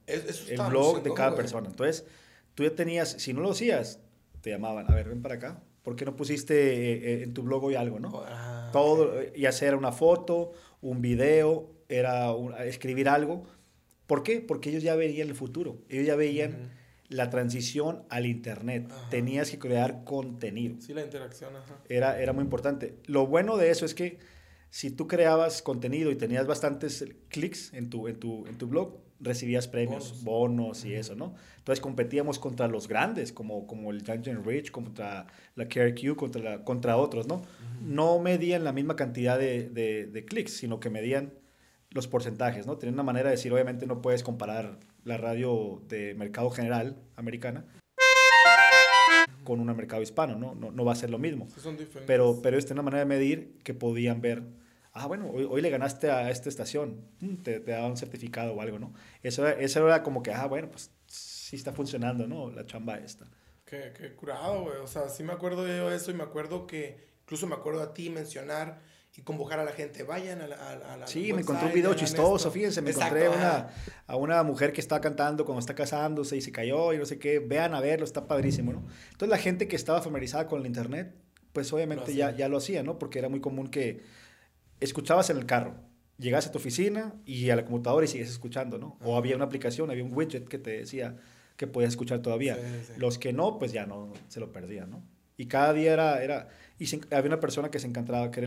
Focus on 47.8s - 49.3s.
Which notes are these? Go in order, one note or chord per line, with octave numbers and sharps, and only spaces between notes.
C5
C5
A#5
F5
G5
C5
B5
E4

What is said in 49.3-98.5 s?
con una mercado hispano, ¿no? No, no va a ser lo mismo. Son diferentes. Pero, pero esta es una manera de medir que podían ver ah, bueno, hoy, hoy le ganaste a esta estación, mm, te, te daban un certificado o algo, ¿no? Eso, era- eso era como que, ah, bueno, pues sí está funcionando, ¿no? La chamba esta. Qué, qué curado, güey. O sea, sí me acuerdo yo eso y me acuerdo que, incluso me acuerdo a ti mencionar y convocar a la gente, vayan a la... A, la Sí, me encontré un video chistoso, fíjense, me Exacto, encontré una, a una mujer que estaba cantando cuando está casándose y se cayó y no sé qué, vean a verlo, está padrísimo, ¿no? Entonces la gente que estaba familiarizada con el internet, pues obviamente ya, ya lo hacía, ¿no? Porque era muy común que escuchabas en el carro, llegabas a tu oficina y a la computadora y sigues escuchando, ¿no? O había una aplicación, había un widget que te decía que podías escuchar todavía. Sí, sí. Los que no, pues ya no, se lo perdían, ¿no? Y cada día era, era y se- había una persona que se encargaba, que era